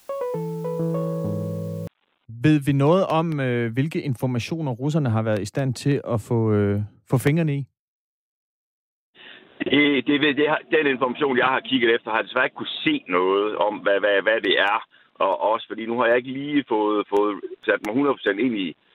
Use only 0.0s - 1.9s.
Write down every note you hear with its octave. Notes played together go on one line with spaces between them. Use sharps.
C#5
B4
E3 A4
B4
E3
C#5
G#2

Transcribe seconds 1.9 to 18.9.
Ved vi noget om, øh, hvilke informationer russerne har været i stand til at få, øh, få fingrene i? Det, det, det, den information, jeg har kigget efter, har jeg desværre ikke kunne se noget om, hvad, hvad, hvad det er. Og også fordi nu har jeg ikke lige fået, fået sat mig 100% ind i,